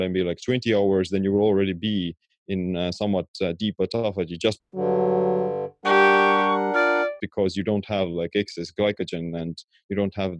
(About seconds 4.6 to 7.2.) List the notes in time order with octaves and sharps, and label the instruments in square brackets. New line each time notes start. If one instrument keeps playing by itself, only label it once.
[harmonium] G2 D3 [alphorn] F#3
[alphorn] G3 [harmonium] D4 A#4 F#5 [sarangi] G4 [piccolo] C#6
[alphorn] F4 [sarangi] D5 [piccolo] F6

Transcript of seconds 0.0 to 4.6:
maybe like 20 hours, then you will already be in uh, somewhat uh, deep autophagy just